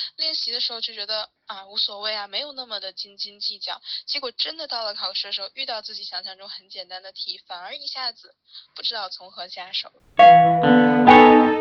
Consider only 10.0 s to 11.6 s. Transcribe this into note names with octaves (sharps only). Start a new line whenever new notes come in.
E3 C#5 F5
D3 B3
B3 D#4 A4 B4 C#5 G5 G#5